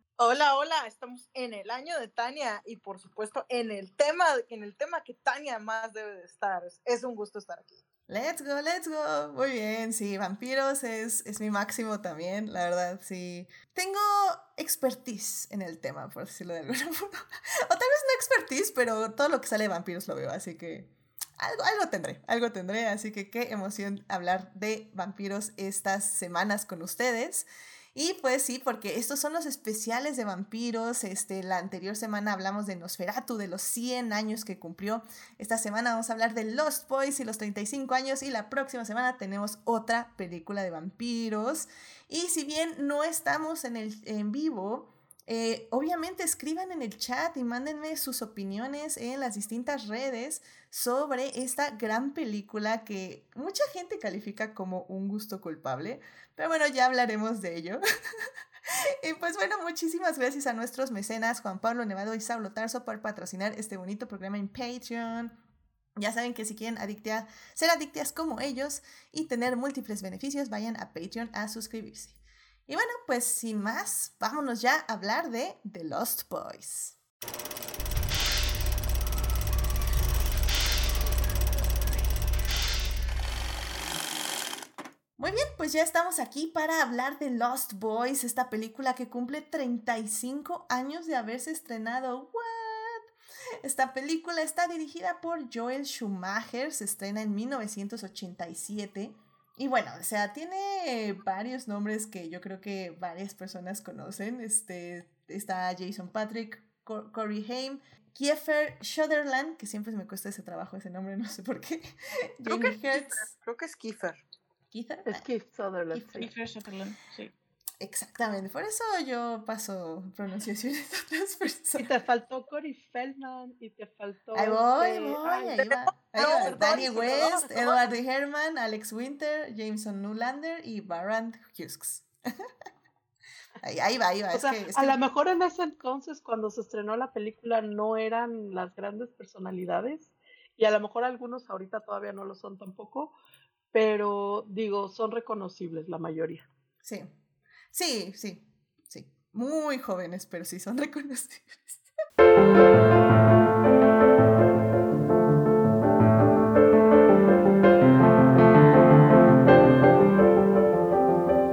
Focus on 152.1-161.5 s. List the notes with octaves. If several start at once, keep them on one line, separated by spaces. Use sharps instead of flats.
F4 A4 C5
G3
F4 A4 C5
A2
A3 F4
A2
A3 F4
A3
C4 A4 D5
A3
C4 A4 D5
A2
A3 F4 C5
A2
A3 F4 C5
D3
F3 A3 F4 A4
D3
F3 A3 F4 A4
A2
A3 D4 G4
A2
A3 D4 G4
A3
D4 A4 C5
A3
D4 A4 C5
G3
F4 C5
G3
F4 C5
C3
F3 A3
C3
F3 A3
D3
F3 A3 C4
D3
F3 A3 C4
C3
F3 D4 G4 C5
C3
F3 D4 G4 C5
G3
F4 A4 D5
G3
F4 A4 D5
F3
C4 G4 D5
F3
C4 G4 D5